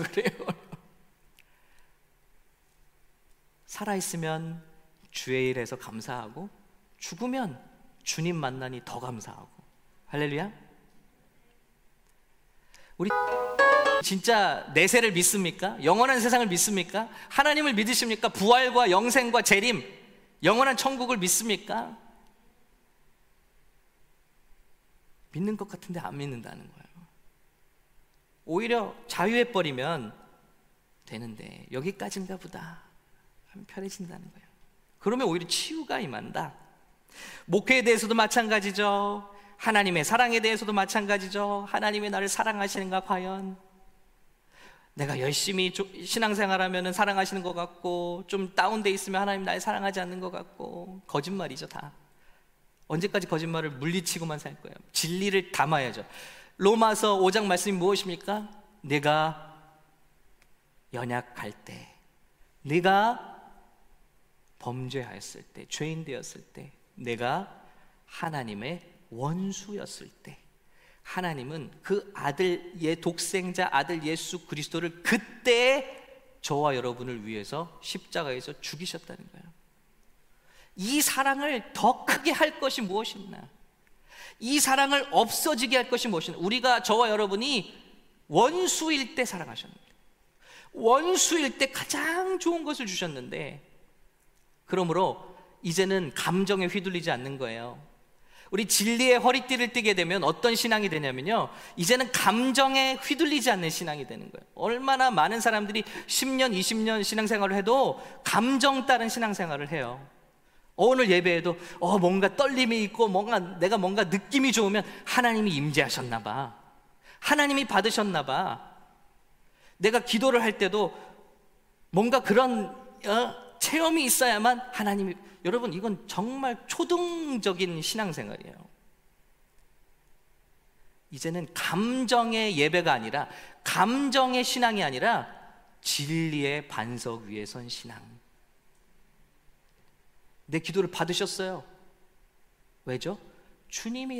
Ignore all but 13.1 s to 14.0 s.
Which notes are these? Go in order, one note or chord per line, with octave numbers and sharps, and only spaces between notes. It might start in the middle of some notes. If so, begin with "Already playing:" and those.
Already playing: G#4 B4
G#3 B3
C#3 C#5
D5
A4 C#5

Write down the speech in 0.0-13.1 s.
그래요. 살아 있으면 주의 일에서 감사하고, 죽으면 주님 만나니 더 감사하고. 할렐루야. 우리